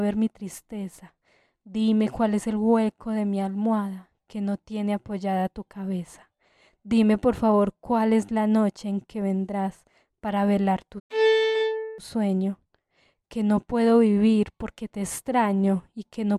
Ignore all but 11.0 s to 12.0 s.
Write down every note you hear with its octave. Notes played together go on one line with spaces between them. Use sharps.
A4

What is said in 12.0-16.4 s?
sueño, que no puedo vivir porque te extraño y que no